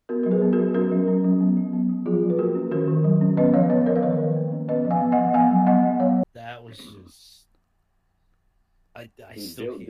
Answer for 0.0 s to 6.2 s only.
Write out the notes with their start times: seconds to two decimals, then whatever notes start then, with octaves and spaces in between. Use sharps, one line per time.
0.09 B3 F#4 A#4
0.23 F#3 A#4
0.31 G#4 B4
0.42 B3
0.53 F#4 A#4
0.59 F#3
0.74 C#4 F#4 A#4
0.91 F#3
1.08 C#4
1.24 F#3
1.41 B3
1.57 F#3
1.73 B3
1.90 F#3
2.06 F3 F4 G#4
2.23 F3
2.30 B4
2.39 A#3 F#4 A#4
2.55 C#4
2.71 D#3 F#4 A#4
2.88 D#3
3.04 F#3
3.21 C#4
3.37 B3 B4 D#5
3.54 F3 C#5 F5
3.70 B3 B4 D#5
3.86 F3 A#4 C#5
3.96 F5
4.03 D#3 B4 D#5
4.20 D#3
4.36 A#3
4.52 C#4
4.68 B3 B4 D#5
4.85 F3
4.91 F5 G#5
5.01 B3
5.12 D#5 F#5
5.18 F3
5.34 B3 F5 G#5
5.51 F#3
5.67 B3 D#5 F#5
5.83 F#3
6.00 B3 C#5 F5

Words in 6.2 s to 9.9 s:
That was just. I, I He still built can't.